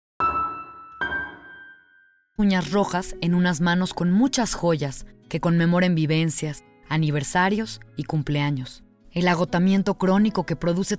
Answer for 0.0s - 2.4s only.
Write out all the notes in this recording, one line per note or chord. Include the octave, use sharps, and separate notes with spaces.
E6
G6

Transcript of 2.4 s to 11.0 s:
uñas rojas en unas manos con muchas joyas que conmemoren vivencias, aniversarios y cumpleaños el agotamiento crónico que produce